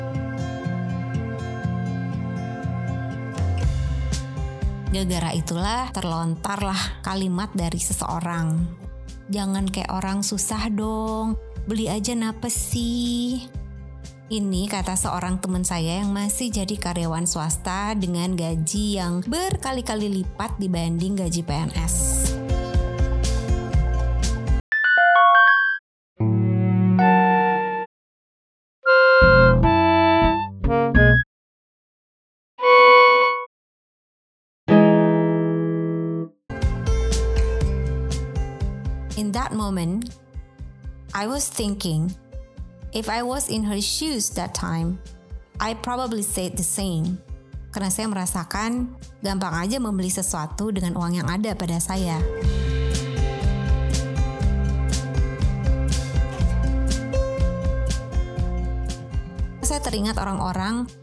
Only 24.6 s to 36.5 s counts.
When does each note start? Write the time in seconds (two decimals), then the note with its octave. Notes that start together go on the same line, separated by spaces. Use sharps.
24.72 A6
24.84 F#6
24.98 F5
25.16 C#6
25.35 G6
25.48 G#6
26.20 A2 F#3
26.99 A#4 F#5 A5
28.86 C5 F6
29.22 E1 F3
29.63 F#2 E4 A5
30.22 G2 G3
30.64 C#3 A#3
30.95 B1 G#3 A#3 G#6
32.61 B4 C#6
34.68 E3 G#3 D#4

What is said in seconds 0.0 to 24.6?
Gara-gara itulah terlontarlah kalimat dari seseorang. Jangan kayak orang susah dong, beli aja napes sih. Ini kata seorang teman saya yang masih jadi karyawan swasta dengan gaji yang berkali-kali lipat dibanding gaji PNS.